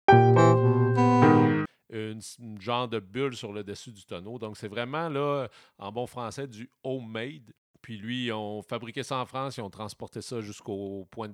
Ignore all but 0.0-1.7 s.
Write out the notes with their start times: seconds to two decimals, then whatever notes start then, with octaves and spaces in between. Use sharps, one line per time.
0.08 A#2 G4 G5
0.36 E3 C5
0.60 B2
0.96 B3
1.22 G#2 D#3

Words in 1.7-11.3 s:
Une, genre de bulle sur le dessus du tonneau. Donc c'est vraiment là, en bon français, du homemade. Puis lui, ils ont fabriqué ça en France, ils ont transporté ça jusqu'au point de